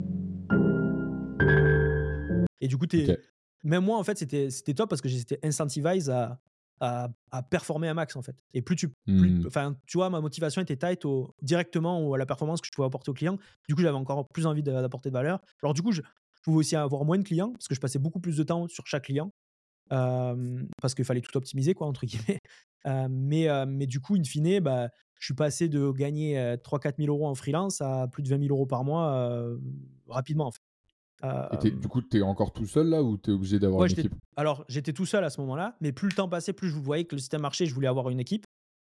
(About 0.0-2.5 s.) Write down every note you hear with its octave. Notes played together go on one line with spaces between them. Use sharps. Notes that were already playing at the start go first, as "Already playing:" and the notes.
Already playing: F#2 C#3 E3 G#3
C2 C3 E3 G#3 F6
D2 D3 G3 G6
G#6
G6
A2 F3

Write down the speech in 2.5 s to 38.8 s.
Et du coup, es, même moi en fait, c'était top parce que j'étais incentivise à, à, à, performer un max en fait. Et plus tu. Hmm. Enfin, tu vois, ma motivation était tight au, directement à la performance que je pouvais apporter au client. Du coup, j'avais encore plus envie d'apporter de valeur. Alors, du coup, je, je pouvais aussi avoir moins de clients parce que je passais beaucoup plus de temps sur chaque client. Euh, parce qu'il fallait tout optimiser, quoi, entre guillemets. Euh, mais, euh, mais du coup, in fine, bah, je suis passé de gagner 3-4 000 euros en freelance à plus de 20 000 euros par mois rapidement, en fait. Et du coup, tu es encore tout seul là ou tu es obligé d'avoir une équipe? Alors, j'étais tout seul à ce moment-là, mais plus le temps passait, plus je voyais que le système marchait, je voulais avoir une équipe.